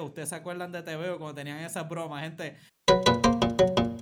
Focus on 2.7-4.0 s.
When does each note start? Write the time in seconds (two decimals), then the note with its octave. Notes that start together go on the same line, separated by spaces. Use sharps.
2.88 F#3 B4
3.06 A#2 B4
3.24 A#3 C5
3.42 A#2
3.59 F#3
3.77 A#2